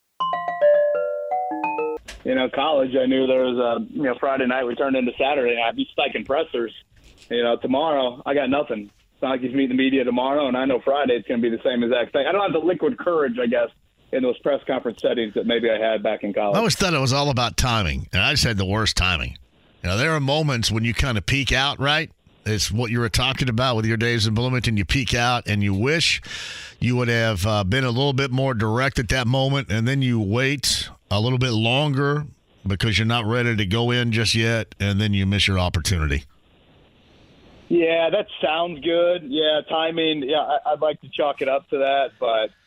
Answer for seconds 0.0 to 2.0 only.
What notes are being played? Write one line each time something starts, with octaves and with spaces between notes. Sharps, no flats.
C6
F5
F5
D5
D#5
B4
F#5
D#4
A5
A#4